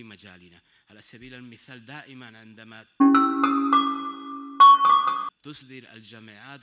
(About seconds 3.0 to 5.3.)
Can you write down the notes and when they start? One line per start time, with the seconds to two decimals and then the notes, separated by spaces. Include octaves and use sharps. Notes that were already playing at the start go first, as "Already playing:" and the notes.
Already playing: C#4 E4 G4
3.15 E6
3.44 D#6
3.73 D6
4.60 C#6
4.85 D#6
4.89 D6
5.07 D#6